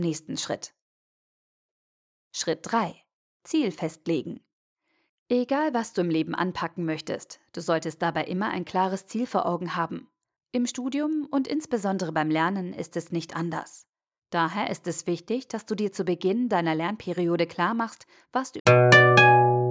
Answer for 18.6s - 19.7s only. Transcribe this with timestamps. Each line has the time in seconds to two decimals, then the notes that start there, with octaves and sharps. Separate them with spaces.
18.67 B2
18.92 D5
19.17 G#5